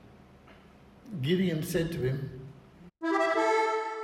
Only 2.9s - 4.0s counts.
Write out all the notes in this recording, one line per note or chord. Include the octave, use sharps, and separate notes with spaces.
E4
G4
E5
E4
A4